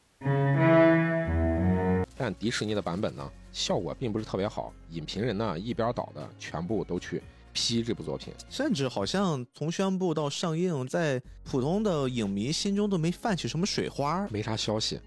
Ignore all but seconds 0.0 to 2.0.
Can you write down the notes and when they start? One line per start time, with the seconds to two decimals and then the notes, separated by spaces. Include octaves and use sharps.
0.23 C#3
0.58 E3
1.27 E2
1.61 F#2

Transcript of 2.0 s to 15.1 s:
但迪士尼的版本呢，效果并不是特别好，影评人呢一边倒的全部都去批这部作品，甚至好像从宣布到上映，在普通的影迷心中都没泛起什么水花没啥消息。